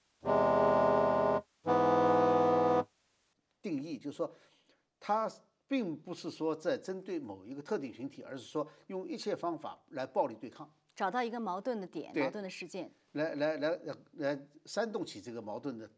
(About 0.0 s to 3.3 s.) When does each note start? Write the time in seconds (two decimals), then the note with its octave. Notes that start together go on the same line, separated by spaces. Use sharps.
0.23 E2 C3 G#3
1.66 G#2 E3 B3